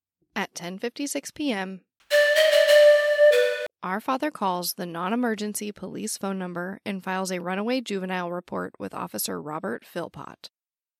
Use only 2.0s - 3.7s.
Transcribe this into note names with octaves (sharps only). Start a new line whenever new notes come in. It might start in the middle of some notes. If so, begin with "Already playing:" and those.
D5
D#5
D5
D5
B4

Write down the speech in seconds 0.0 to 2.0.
At 10:56 p.m.,